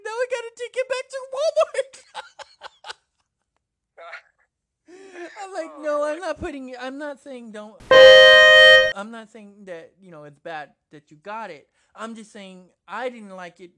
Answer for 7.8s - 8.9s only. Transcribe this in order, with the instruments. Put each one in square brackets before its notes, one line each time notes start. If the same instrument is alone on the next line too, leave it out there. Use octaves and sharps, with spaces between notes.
[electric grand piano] C5 [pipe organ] D#5